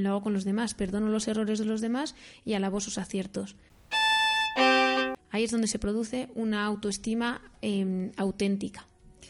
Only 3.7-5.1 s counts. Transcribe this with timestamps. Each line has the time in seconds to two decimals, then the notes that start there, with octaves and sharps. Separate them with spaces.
3.92 A5
4.56 C4 G4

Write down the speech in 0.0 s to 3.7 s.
lo hago con los demás. Perdono los errores de los demás y alabo sus aciertos.